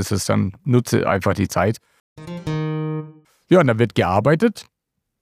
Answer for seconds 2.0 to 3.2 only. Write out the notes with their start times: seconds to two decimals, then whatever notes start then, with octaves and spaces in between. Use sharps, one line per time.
2.18 D#3
2.27 F3
2.37 G3
2.47 D#3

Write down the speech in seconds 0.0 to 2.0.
Es ist dann, nutze einfach die Zeit.